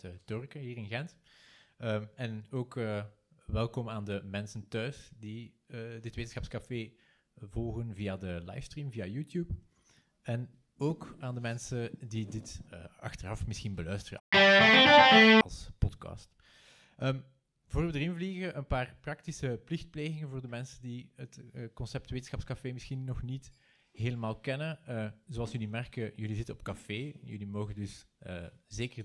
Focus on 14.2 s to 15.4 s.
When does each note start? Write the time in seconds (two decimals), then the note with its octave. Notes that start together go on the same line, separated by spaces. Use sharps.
14.34 G3
14.60 A3
14.73 C4
14.86 D4
14.99 C4
15.12 A3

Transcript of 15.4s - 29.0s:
als podcast. Ehm, voor we erin vliegen, een paar praktische plichtplegingen voor de mensen die het eh, concept Wetenschapscafé misschien nog niet helemaal kennen. Zoals jullie merken, jullie zitten op café. Jullie mogen dus zeker